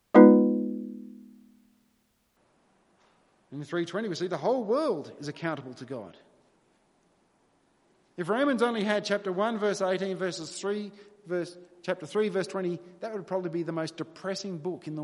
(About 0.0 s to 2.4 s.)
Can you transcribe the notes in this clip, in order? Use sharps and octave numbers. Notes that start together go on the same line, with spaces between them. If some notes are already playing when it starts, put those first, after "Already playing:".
G#3 B3 D#4 F4 B4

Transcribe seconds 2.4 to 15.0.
In 320, we see the whole world is accountable to God. If Romans only had chapter 1, verse 18, verses 3, verse, chapter 3, verse 20, that would probably be the most depressing book in the